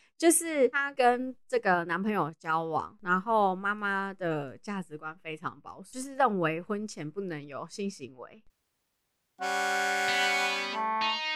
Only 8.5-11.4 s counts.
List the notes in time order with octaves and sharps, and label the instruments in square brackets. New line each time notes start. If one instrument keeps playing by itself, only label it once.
[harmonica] G3 C#4 [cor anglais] F#5
[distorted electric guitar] B3
[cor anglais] A3
[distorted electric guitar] D#4